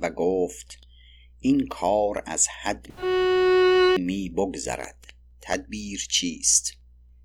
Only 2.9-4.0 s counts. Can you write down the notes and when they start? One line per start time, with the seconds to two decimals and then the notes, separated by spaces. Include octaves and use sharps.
3.00 F#4